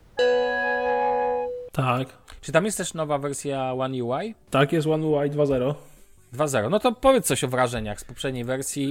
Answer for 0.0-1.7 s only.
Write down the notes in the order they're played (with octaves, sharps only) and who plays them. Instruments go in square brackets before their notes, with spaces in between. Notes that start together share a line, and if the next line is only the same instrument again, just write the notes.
[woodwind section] B3 C#5 G#5 [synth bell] B4